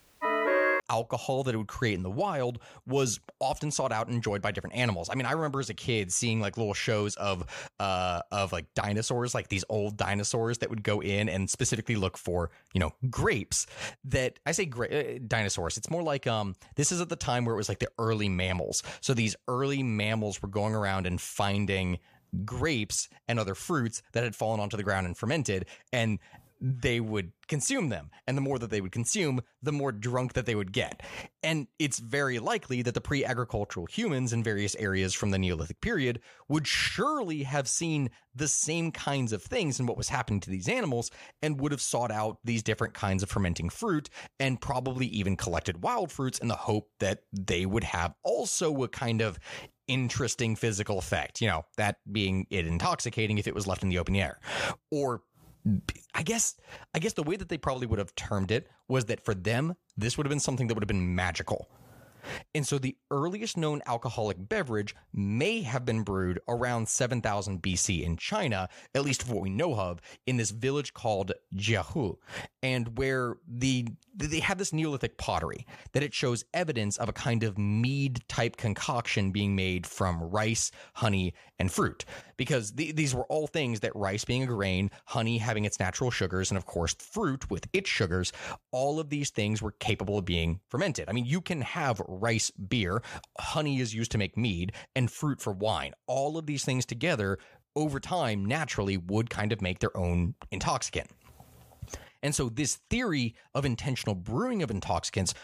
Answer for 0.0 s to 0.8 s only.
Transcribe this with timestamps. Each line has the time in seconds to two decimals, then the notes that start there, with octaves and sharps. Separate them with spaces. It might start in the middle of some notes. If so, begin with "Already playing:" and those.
0.23 A3 D4 D#5 E5 B5
0.46 D#4 F#4 A#4 C5 C#5